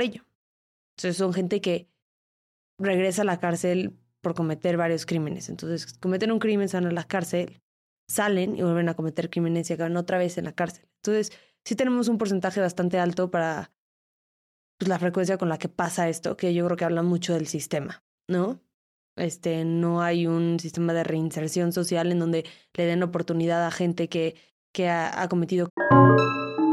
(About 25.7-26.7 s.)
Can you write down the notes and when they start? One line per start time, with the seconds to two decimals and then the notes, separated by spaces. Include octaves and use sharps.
25.77 F4 D5
25.91 B2 F#3 C#4 C6
26.05 A4 D5
26.18 E6
26.58 D#4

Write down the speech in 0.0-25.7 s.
ello. Entonces son gente que regresa a la cárcel por cometer varios crímenes. Entonces cometen un crimen, salen a la cárcel, salen y vuelven a cometer crímenes y acaban otra vez en la cárcel. Entonces sí tenemos un porcentaje bastante alto para pues, la frecuencia con la que pasa esto, que yo creo que habla mucho del sistema, ¿no? Este, no hay un sistema de reinserción social en donde le den oportunidad a gente que, que ha, cometido